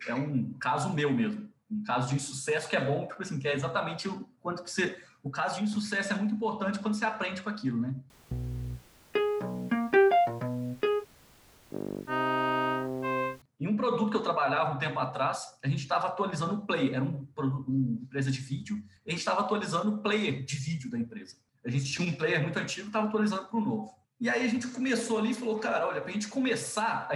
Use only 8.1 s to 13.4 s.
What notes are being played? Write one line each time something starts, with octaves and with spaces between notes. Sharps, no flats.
B1
G#4
B1
A#3
G4
F5
A#2
B2
G#4
G1
C3 D#4
C5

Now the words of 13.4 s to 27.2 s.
Em um produto que eu trabalhava um tempo atrás, a gente estava atualizando o player, era um uma empresa de vídeo, a gente estava atualizando o player de vídeo da empresa. A gente tinha um player muito antigo, estava atualizando para o novo. E aí a gente começou ali e falou, cara, olha, para a gente começar, a